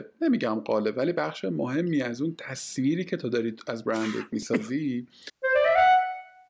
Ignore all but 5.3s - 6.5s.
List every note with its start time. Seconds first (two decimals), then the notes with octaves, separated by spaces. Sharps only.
5.44 C5
5.55 D5
5.65 E5
5.75 F#5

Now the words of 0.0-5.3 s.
نمیگم غالب ولی بخش مهمی از اون تصویری که تو داری از برندت می‌سازی